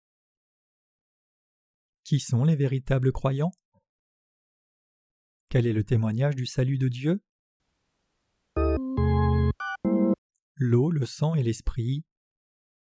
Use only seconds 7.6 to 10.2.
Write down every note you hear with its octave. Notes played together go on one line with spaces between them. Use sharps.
D2 E4 G4 A4 D#5 D#6
C4
E2 C3 A3 G#4 G#5 C6
G5 D6 F#6
G3 G#3 A#3 E4 C5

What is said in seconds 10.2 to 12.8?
L'eau, le sang et l'esprit.